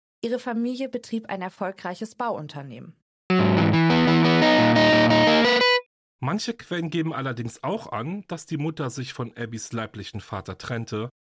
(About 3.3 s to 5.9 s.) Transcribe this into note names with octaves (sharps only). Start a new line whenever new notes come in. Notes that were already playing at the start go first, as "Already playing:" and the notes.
Already playing: F#3
G#2
E3
E3
B3
E3
B3
D#4
A#2
D#4
A#2
D#4
A#3
B4
B4